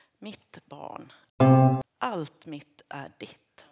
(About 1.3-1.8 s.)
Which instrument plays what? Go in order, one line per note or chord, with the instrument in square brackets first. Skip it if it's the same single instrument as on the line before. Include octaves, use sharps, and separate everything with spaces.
[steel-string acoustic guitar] C3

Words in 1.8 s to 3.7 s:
allt mitt är ditt.